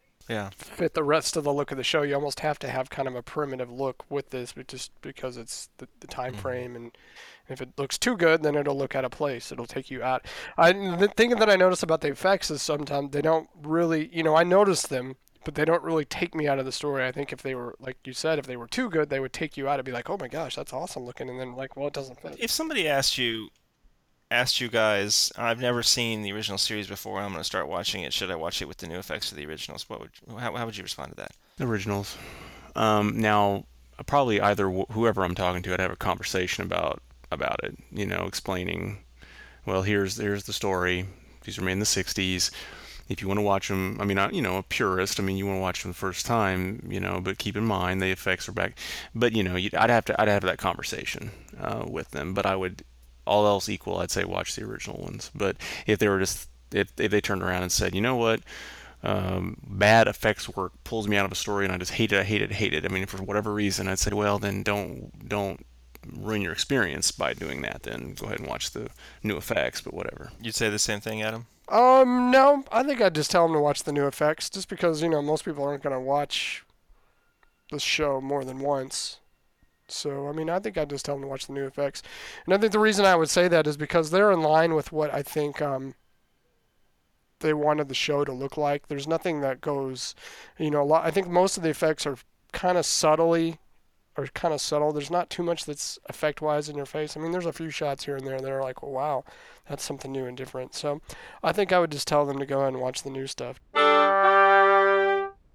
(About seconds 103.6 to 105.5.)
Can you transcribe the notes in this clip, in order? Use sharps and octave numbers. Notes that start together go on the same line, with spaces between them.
G3 D4 A4
G4